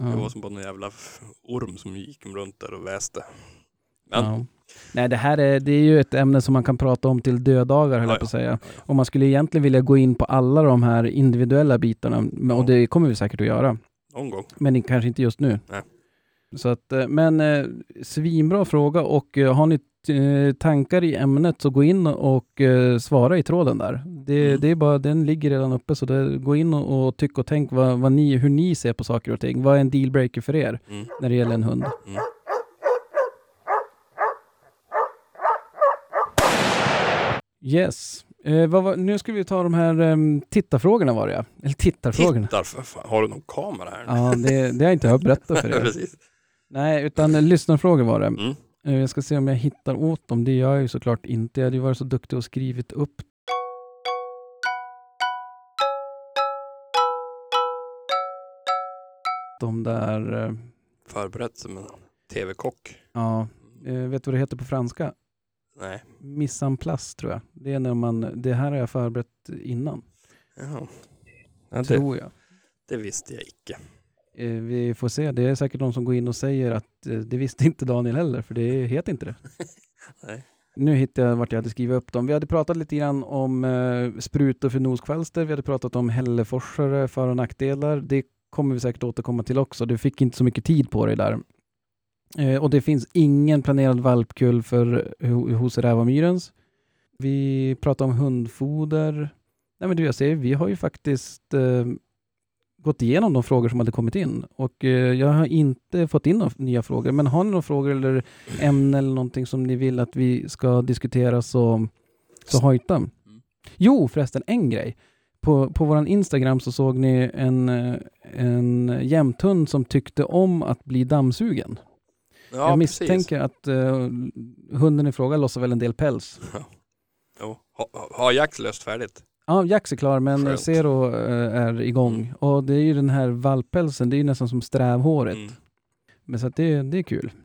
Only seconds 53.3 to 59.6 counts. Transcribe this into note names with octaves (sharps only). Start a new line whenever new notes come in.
B4 F#5 C#6
B4 F#5 C#6
F#5 B5 F#6
F#5 B5 F#6
C#5 G#5 E6
C#5 G#5 E6
B4 G#5 B5 E6
B4 G#5 B5 E6
C#5 F#5 E6
C#5 F#5 E6
F#5 E6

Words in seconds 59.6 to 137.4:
dem där. eh, Förberett som en tv-kock. Ja, eh, vet du vad det heter på franska? Nej. Place tror jag. Det är när man, det här har jag förberett innan, Jaha. Ja, det, tror jag. det visste jag icke. Eh, Vi får se. Det är säkert de som går in och säger att eh, det visste inte Daniel heller, för det heter inte det. Nej. Nu hittade jag vart jag hade skrivit upp dem. Vi hade pratat lite grann om eh, sprutor för noskvalster. Vi hade pratat om hälleforsare, för och nackdelar. Det kommer vi säkert återkomma till också. Du fick inte så mycket tid på dig där. Eh, och det finns ingen planerad valpkull för ho- hos rävamyrens. Vi pratar om hundfoder. Nej men du, jag ser, vi har ju faktiskt eh, gått igenom de frågor som hade kommit in och eh, jag har inte fått in några nya frågor. Men har ni några frågor eller ämne eller någonting som ni vill att vi ska diskutera så, så hojta. Jo, förresten en grej. På, på vår Instagram så såg ni en, eh, en jämthund som tyckte om att bli dammsugen. Ja, jag precis. misstänker att eh, hunden i fråga lossar väl en del päls. Jo. Ha, ha, har Jax löst färdigt? Ja, Jax är klar men Skönt. Zero eh, är igång. Mm. Och det är ju den här valppälsen, det är ju nästan som strävhåret. Mm. Men så att det, det är kul.